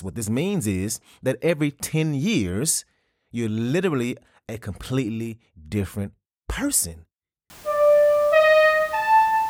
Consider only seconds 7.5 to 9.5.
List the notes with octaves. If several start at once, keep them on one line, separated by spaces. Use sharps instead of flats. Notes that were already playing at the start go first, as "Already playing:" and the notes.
D5
D#5
A5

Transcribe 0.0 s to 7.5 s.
What this means is that every 10 years, you're literally a completely different person.